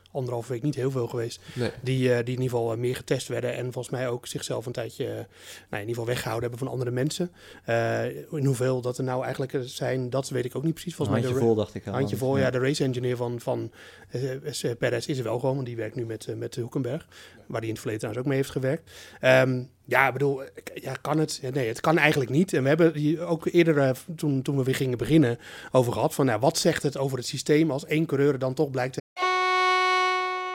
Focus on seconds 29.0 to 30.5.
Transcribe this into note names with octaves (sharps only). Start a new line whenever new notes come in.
F#4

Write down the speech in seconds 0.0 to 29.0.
anderhalve week niet heel veel geweest. Nee. Die, eh, die in ieder geval eh, meer getest werden. En volgens mij ook zichzelf een tijdje eh, nou, in ieder geval weggehouden hebben van andere mensen. Eh, in hoeveel dat er nou eigenlijk zijn, dat weet ik ook niet precies. Een Volgens mij de, vol, dacht ik. al. Handje vol, ja. De race engineer van, van Perez is er wel gewoon, want die werkt nu met, met Hoekenberg. Waar hij in het verleden trouwens ook mee heeft gewerkt. Ehm, ja, ik bedoel, ja, kan het? Ja, Nee, het kan eigenlijk niet. En we hebben hier ook eerder, eh, toen, toen we weer gingen beginnen, over gehad. Van, nou, wat zegt het over het systeem als één coureur dan toch blijkt te